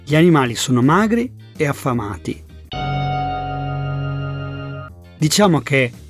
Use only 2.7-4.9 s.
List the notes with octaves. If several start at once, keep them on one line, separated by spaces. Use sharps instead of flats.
F#1 G2 C#3 D#5 F#5 F6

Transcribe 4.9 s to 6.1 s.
Diciamo che